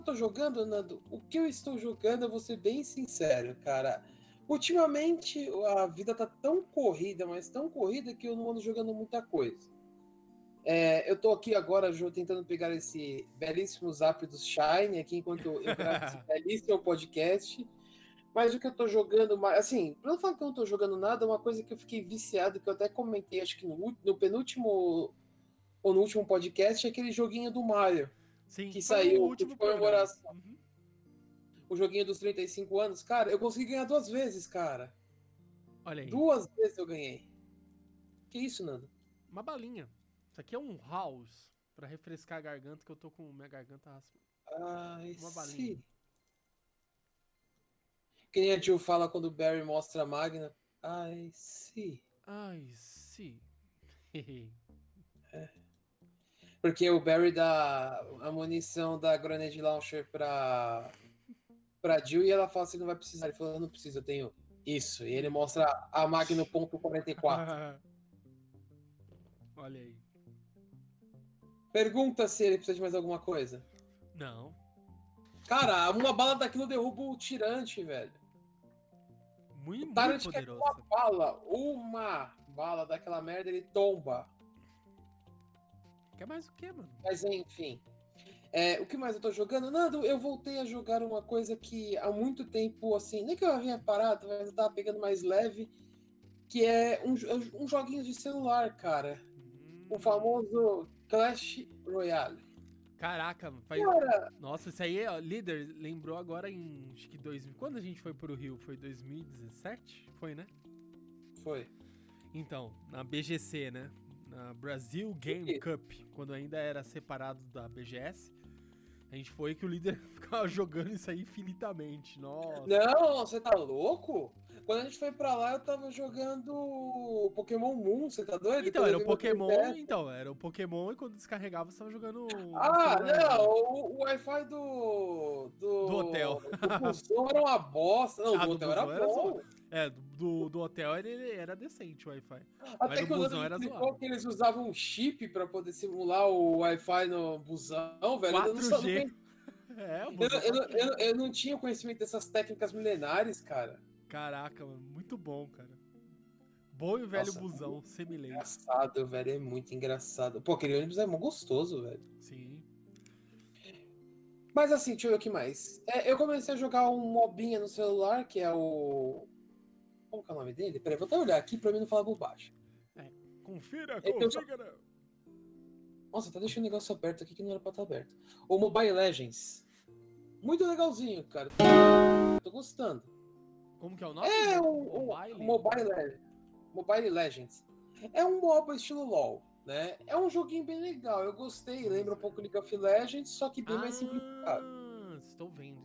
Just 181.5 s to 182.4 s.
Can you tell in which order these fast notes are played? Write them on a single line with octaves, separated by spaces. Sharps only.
G#3 F#4 D#4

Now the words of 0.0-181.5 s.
tô jogando, Nando. O que eu estou jogando, eu vou ser bem sincero, cara. Ultimamente a vida tá tão corrida, mas tão corrida que eu não ando jogando muita coisa. É, eu tô aqui agora jo- tentando pegar esse belíssimo zap do Shine aqui enquanto eu gravo esse belíssimo podcast. Mas o que eu tô jogando, mais- assim, pra não falar que eu não tô jogando nada, uma coisa que eu fiquei viciado, que eu até comentei, acho que no, no penúltimo ou no último podcast, é aquele joguinho do Mario Sim. que saiu o último de comemoração. Uhum. O joguinho dos 35 anos, cara, eu consegui ganhar duas vezes, cara. Olha aí. Duas vezes eu ganhei. Que isso, Nando? Uma balinha. Isso aqui é um house pra refrescar a garganta, que eu tô com minha garganta raspa. Ai, Uma balinha. sim. Que nem a Jill fala quando o Barry mostra a Magna. Ai, sim. Ai, sim. Porque o Barry dá a munição da Grenade Launcher pra, pra Jill e ela fala assim, não vai precisar. Ele falou, eu não preciso, eu tenho isso. E ele mostra a Magno ponto 44. Olha aí. Pergunta se ele precisa de mais alguma coisa. Não. Cara, uma bala daquilo derruba o tirante, velho. Muito, O muito quer poderoso. uma bala, uma bala daquela merda, ele tomba. Quer mais o que, mano? Mas enfim. É, o que mais eu tô jogando? Nando, eu voltei a jogar uma coisa que há muito tempo, assim, nem que eu havia parado, mas eu tava pegando mais leve, que é um, um joguinho de celular, cara. Hum. O famoso Clash Royale. Caraca, faz... Cara, Nossa, isso aí, ó, líder, lembrou agora em, acho que 2000, quando a gente foi pro Rio? Foi 2017? Foi, né? foi. Então, na BGC, né? Na Brasil Game. Cup, quando ainda era separado da BGS. A gente foi que o líder ficava jogando isso aí infinitamente. Nossa. Não, você tá louco? Quando a gente foi pra lá, eu tava jogando Pokémon Moon, você tá doido? Então, Quando era o Pokémon, então, era o Pokémon e quando descarregava você tava jogando. Ah, não, o, o Wi-Fi do, do. Do hotel. Busão era uma bosta. Não, Ah, do hotel era busão era bom. É, do, do, hotel ele era decente o Wi-Fi. Até Mas que o busão era zoado. que eles usavam um chip pra poder simular o Wi-Fi no busão, velho. Eu não, 4G. É, o eu, busão não- eu, eu, não- eu não tinha conhecimento dessas técnicas milenares, cara. Caraca, mano, muito bom, cara. Bom e velho Nossa, busão, semi-late. Engraçado, velho. É muito engraçado. Pô, aquele ônibus é mó gostoso, velho. Sim. Mas assim, deixa eu ver o que mais. É, eu comecei a jogar um mobinha no celular, que é o. Como que é o nome dele? Peraí, vou até olhar aqui pra mim não falar bobagem. Confira, só- confira. Nossa, tá deixando o negócio aberto aqui que não era pra estar aberto. O Mobile Legends. Muito legalzinho, cara.